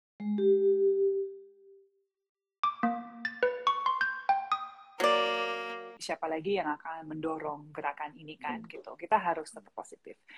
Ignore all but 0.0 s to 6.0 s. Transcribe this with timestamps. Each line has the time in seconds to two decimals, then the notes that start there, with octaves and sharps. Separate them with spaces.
0.20 G#3
0.38 G4
2.63 D6
2.83 A#3
3.25 A6
3.43 B4
3.67 C#6
3.86 C6
4.01 G6
4.29 G5
4.52 D#6
5.00 F#3 A#3 D5